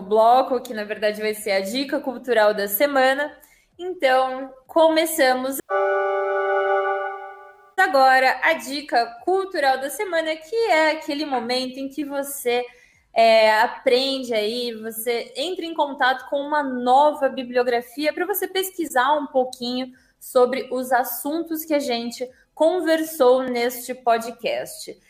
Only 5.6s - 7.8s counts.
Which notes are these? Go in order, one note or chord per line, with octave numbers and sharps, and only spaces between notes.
G4 G#4 D5 E5 F#5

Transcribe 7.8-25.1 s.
agora a dica cultural da semana, que é aquele momento em que você é, aprende aí, você entra em contato com uma nova bibliografia para você pesquisar um pouquinho sobre os assuntos que a gente conversou neste podcast.